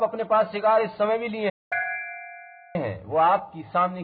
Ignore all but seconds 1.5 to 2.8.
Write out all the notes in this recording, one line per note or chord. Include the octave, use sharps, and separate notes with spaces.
F5 F#5 F#6 G#6 C7 D7